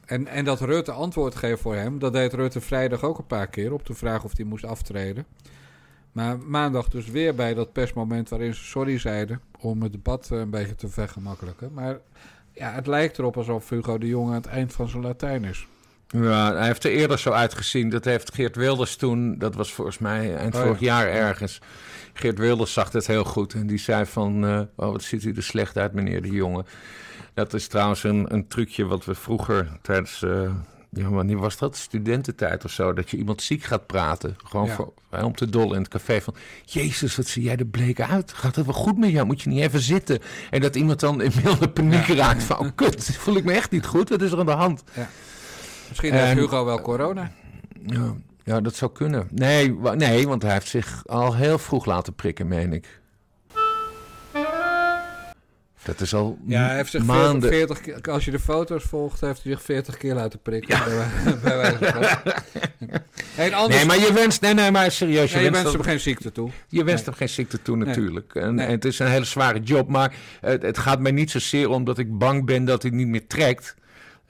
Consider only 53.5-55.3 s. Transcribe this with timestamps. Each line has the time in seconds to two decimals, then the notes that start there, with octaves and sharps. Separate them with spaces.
53.56 A4
54.35 D4
54.43 D#4
54.52 E4
54.61 F4